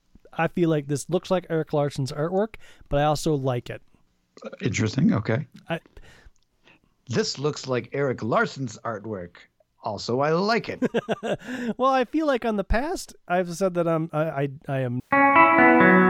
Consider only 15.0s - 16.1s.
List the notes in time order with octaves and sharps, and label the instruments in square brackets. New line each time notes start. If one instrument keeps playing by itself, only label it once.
[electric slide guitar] C#4
E4
B3
F#3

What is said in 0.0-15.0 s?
I feel like this looks like Erik Larsen's artwork, but I also like it. Interesting. Okay. I, this looks like Erik Larsen's artwork. Also, I like it. well, I feel like on the past, I've said that I'm I, I, I am